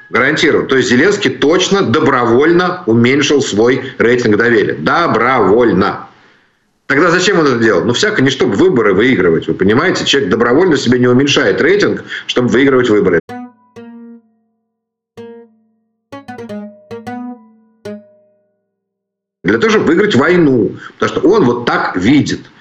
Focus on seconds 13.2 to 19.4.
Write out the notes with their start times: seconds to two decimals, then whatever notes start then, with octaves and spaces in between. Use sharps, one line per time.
13.29 B3
13.76 A#3
15.17 A#3
16.12 C#4
16.28 B3
16.38 A#3
16.49 G#3
16.91 A#3
17.07 B3
17.85 G#3